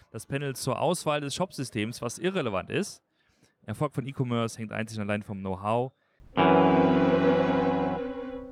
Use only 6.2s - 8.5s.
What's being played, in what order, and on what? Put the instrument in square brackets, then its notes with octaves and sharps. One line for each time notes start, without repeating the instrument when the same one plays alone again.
[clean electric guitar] F#2 E3 [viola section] C4 C#4 B4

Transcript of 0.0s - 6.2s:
das Panel zur Auswahl des Shopsystems, was irrelevant ist. Erfolg von E-Commerce hängt einzig und allein vom Know-how.